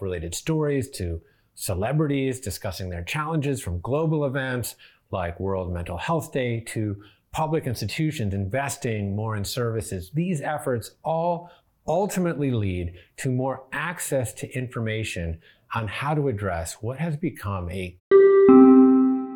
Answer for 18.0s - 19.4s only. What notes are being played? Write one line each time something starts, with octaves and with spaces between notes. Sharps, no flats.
G4
C4